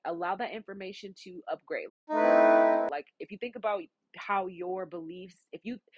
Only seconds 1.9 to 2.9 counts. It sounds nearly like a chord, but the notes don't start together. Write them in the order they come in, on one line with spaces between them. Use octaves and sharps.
D#4 A3 B4 E4 C4